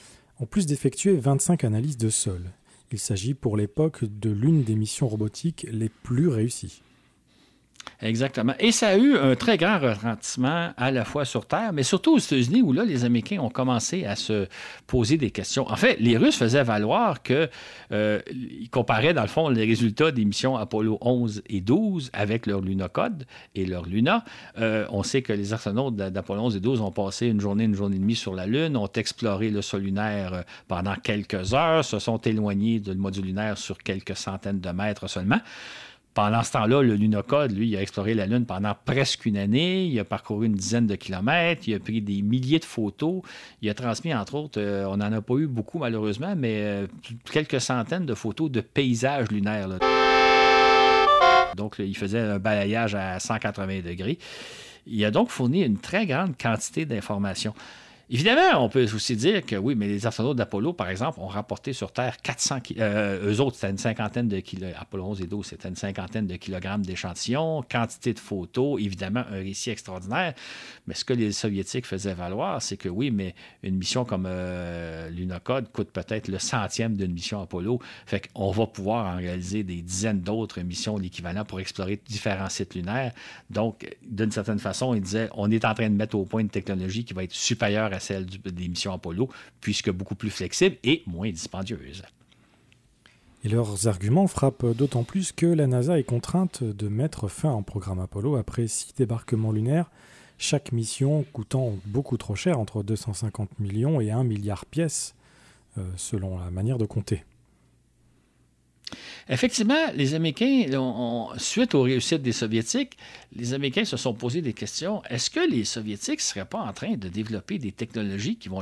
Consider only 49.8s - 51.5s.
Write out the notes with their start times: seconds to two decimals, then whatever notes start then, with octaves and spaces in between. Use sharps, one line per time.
49.82 C4 G4 A4
51.07 D5 D6
51.21 F#4 C5 F5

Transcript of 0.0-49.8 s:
en plus d'effectuer 25 analyses de sol. Il s'agit pour l'époque de l'une des missions robotiques les plus réussies. Exactement. Et ça a eu un très grand retentissement à la fois sur Terre, mais surtout aux États-Unis, où là, les Américains ont commencé à se poser des questions. En fait, les Russes faisaient valoir que euh, comparaient, dans le fond, les résultats des missions Apollo 11 et 12 avec leur Lunacode et leur Luna. Euh, on sait que les astronautes d'Apollo 11 et 12 ont passé une journée, une journée et demie sur la Lune, ont exploré le sol lunaire euh, pendant quelques heures, se sont éloignés du module lunaire sur quelques centaines de mètres seulement. Pendant ce temps-là, le Lunocode, lui, il a exploré la Lune pendant presque une année. Il a parcouru une dizaine de kilomètres. Il a pris des milliers de photos. Il a transmis, entre autres, euh, on n'en a pas eu beaucoup malheureusement, mais euh, quelques centaines de photos de paysages lunaires.